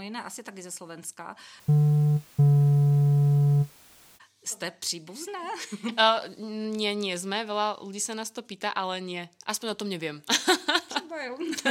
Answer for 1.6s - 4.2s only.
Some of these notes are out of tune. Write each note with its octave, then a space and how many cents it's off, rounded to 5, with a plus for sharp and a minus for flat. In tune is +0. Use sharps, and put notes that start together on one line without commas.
D3 +20
D3 -40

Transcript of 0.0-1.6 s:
jiné asi taky ze Slovenska.